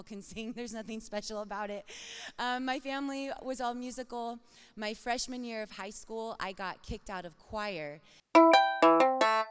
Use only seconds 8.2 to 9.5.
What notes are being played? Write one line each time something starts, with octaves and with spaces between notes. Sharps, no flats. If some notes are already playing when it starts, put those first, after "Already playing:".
E4
G5
E3
C4
A3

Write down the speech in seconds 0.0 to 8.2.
can sing. There's nothing special about it. Um, my family was all musical. My freshman year of high school, I got kicked out of choir,